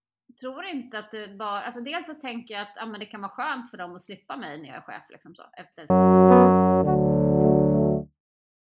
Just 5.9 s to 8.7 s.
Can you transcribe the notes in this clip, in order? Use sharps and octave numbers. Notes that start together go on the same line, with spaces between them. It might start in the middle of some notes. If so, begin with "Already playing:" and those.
Already playing: F#2 F#3
B3
D2 D3 F#3 F#4
A3
A3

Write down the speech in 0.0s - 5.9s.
tror inte att det bara, alltså dels så tänker jag att ja, men det kan vara skönt för dem att slippa mig när jag är chef liksom så, efter ett